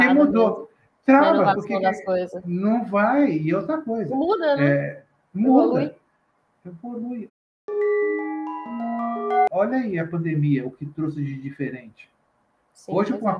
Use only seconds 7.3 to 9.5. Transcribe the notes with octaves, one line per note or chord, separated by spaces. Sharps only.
G#4
B6
D#4
G#5
B5
A#3
F5
D6
G#4
F#5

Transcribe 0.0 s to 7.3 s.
Porque mudou. Trava, porque não vai. E outra coisa. Muda, né? É, muda. Evolui.